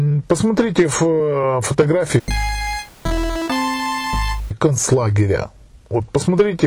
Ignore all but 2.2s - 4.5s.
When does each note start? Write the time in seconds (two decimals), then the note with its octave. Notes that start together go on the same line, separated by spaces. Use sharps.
2.28 G#1 G#5 C7
3.05 E1 E4
3.49 C4 A5 C6
4.13 G#1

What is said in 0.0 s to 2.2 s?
Посмотрите э, фотографии